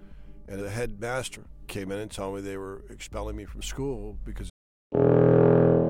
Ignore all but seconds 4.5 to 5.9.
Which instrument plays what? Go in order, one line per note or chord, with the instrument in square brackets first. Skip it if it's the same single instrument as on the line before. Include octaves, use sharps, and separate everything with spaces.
[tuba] E1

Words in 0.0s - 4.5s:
And the headmaster came in and told me they were expelling me from school because